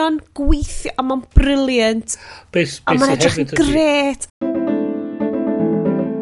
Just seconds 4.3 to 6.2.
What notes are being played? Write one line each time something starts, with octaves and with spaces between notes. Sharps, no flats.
C4 E4
C4 E4
A3 D4
A3 D4
C4 E4
A3 D4
E3 A3
E3 A3
G3 C4
C4
A3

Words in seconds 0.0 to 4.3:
o'n gweithio, a mae'n briliant. A mae'n edrych yn gret.